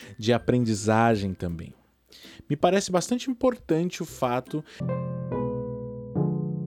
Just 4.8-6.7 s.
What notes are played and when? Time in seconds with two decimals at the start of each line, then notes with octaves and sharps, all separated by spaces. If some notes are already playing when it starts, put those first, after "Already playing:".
Already playing: F2 C3 F3 G#3 D5
4.89 C5
5.31 C2 B2 G#3 B4
6.15 E2 D3 F3 G#3